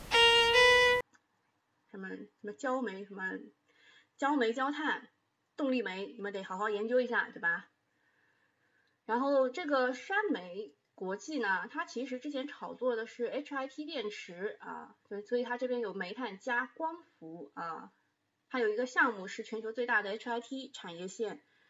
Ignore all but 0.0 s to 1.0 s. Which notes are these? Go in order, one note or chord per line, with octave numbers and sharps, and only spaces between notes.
A#4
B4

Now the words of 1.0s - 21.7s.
什么什么焦煤，什么焦煤焦炭，动力煤，你们得好好研究一下，对吧？然后这个山煤国际呢，它其实之前炒作的是 HIT 电池啊，所以所以它这边有煤炭加光伏啊，还有一个项目是全球最大的 HIT 产业线，